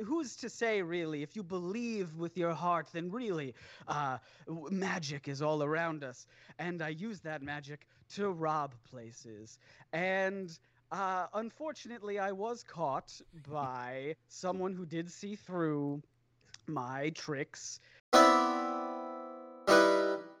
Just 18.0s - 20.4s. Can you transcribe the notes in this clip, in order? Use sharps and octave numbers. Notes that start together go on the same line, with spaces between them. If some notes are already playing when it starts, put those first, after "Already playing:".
B3 C4 E4 D5 E5
G3 D#4 E4 B4